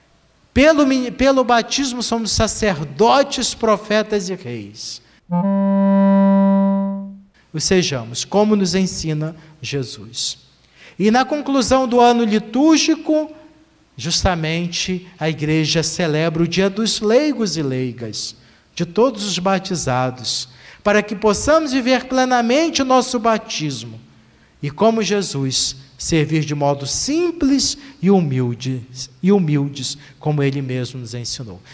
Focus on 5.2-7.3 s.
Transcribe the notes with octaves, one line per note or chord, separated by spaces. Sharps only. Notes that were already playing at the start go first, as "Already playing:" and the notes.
F3
G3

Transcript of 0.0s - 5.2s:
Pelo, pelo batismo somos sacerdotes, profetas e reis.